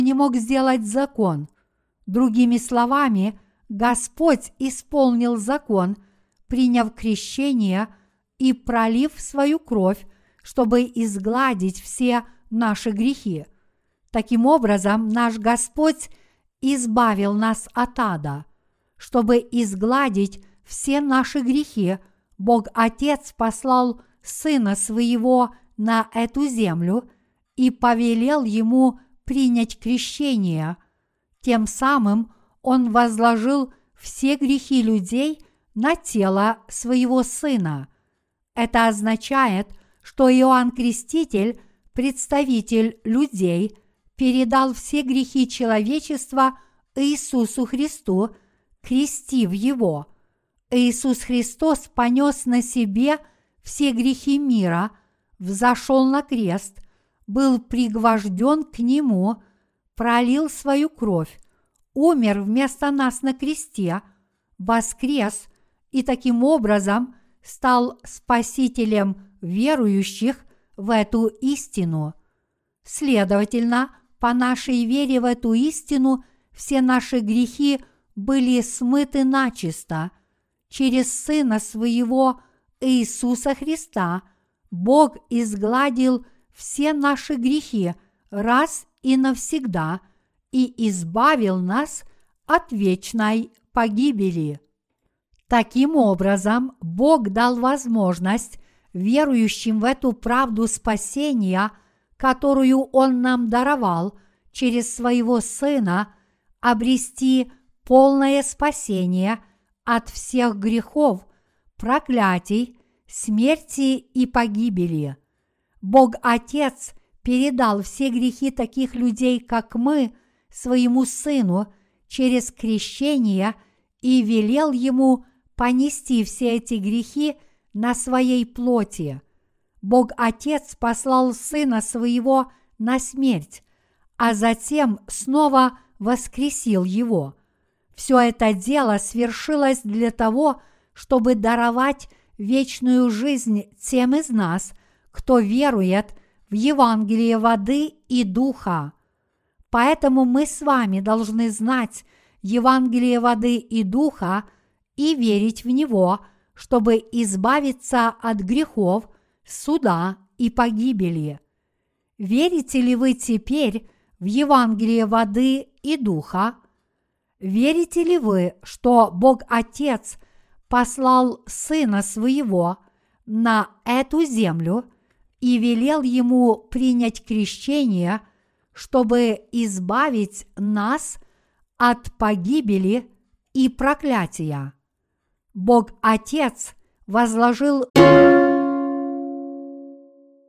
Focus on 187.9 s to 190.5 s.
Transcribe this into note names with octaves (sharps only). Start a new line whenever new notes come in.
C#4 F4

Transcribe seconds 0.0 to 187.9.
не мог сделать закон. Другими словами, Господь исполнил закон, приняв крещение и пролив свою кровь, чтобы изгладить все наши грехи. Таким образом, наш Господь избавил нас от ада. Чтобы изгладить все наши грехи, Бог Отец послал Сына Своего на эту землю и повелел Ему принять крещение. Тем самым Он возложил все грехи людей на тело Своего Сына. Это означает, что Иоанн Креститель, представитель людей, передал все грехи человечества Иисусу Христу, крестив Его– Иисус Христос понес на себе все грехи мира, взошел на крест, был пригвожден к Нему, пролил свою кровь, умер вместо нас на кресте, воскрес и таким образом стал спасителем верующих в эту истину. Следовательно, по нашей вере в эту истину все наши грехи были смыты начисто– через Сына Своего Иисуса Христа Бог изгладил все наши грехи раз и навсегда и избавил нас от вечной погибели. Таким образом, Бог дал возможность верующим в эту правду спасения, которую Он нам даровал через Своего Сына, обрести полное спасение– от всех грехов, проклятий, смерти и погибели. Бог Отец передал все грехи таких людей, как мы, своему Сыну через крещение и велел ему понести все эти грехи на своей плоти. Бог Отец послал Сына Своего на смерть, а затем снова воскресил Его– все это дело свершилось для того, чтобы даровать вечную жизнь тем из нас, кто верует в Евангелие воды и духа. Поэтому мы с вами должны знать Евангелие воды и духа и верить в него, чтобы избавиться от грехов, суда и погибели. Верите ли вы теперь в Евангелие воды и духа? Верите ли вы, что Бог Отец послал Сына Своего на эту землю и велел Ему принять крещение, чтобы избавить нас от погибели и проклятия? Бог Отец возложил